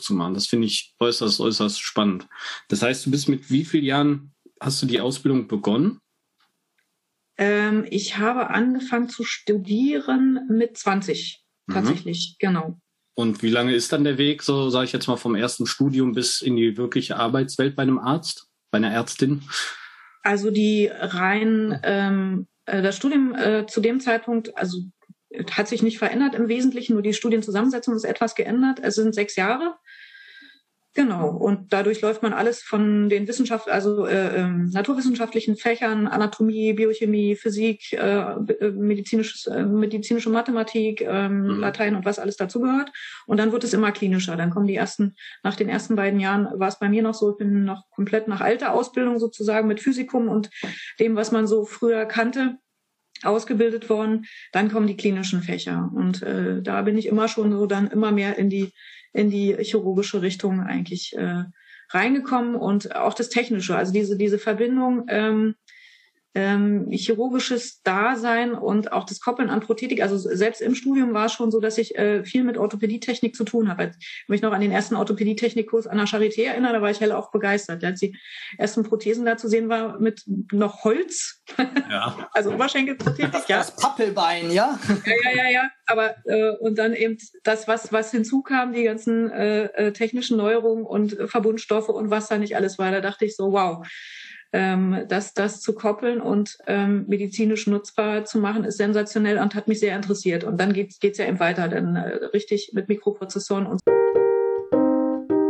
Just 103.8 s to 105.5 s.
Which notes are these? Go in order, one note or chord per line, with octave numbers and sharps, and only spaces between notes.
G4 A#4
G4 A#4
C4 D#4
D#4 G4